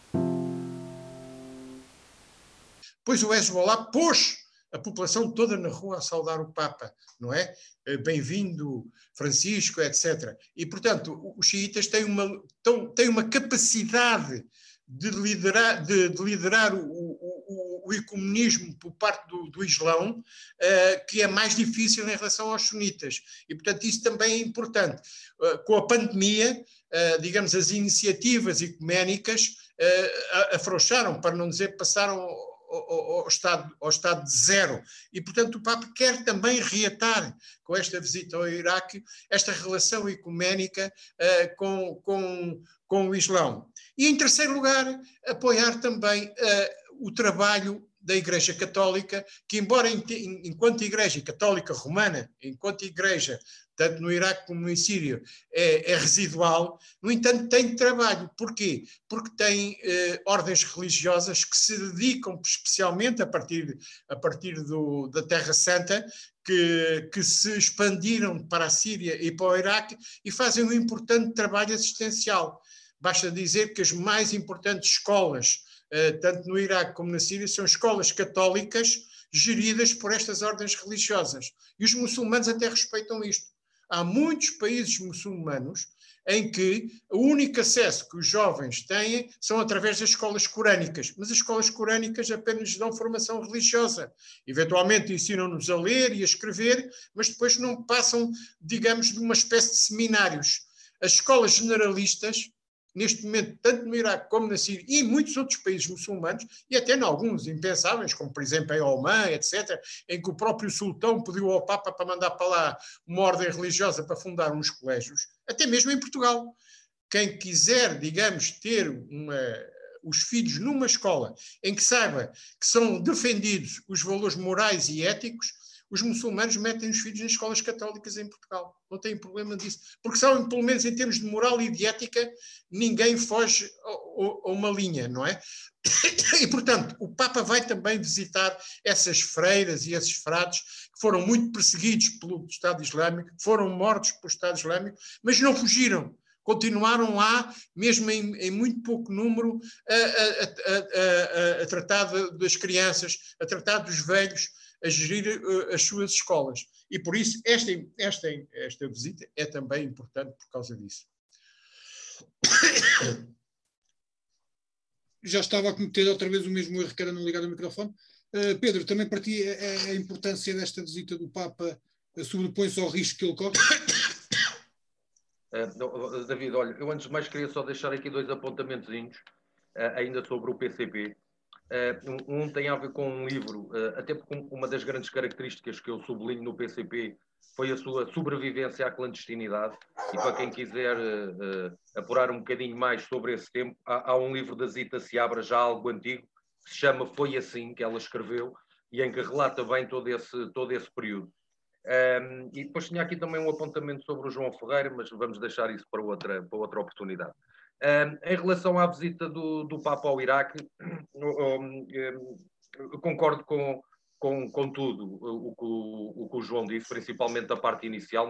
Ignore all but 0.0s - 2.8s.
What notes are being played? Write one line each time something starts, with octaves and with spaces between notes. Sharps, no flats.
C3 F3